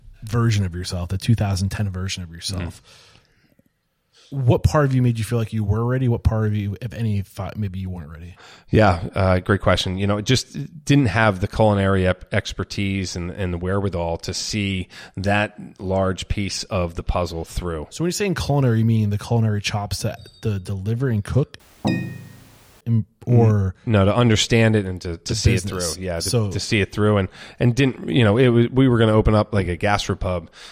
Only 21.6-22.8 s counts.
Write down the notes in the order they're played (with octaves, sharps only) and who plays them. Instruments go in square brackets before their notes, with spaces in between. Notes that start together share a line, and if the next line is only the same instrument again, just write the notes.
[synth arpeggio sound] G#2 C3 E3 F#3 A#6 D#7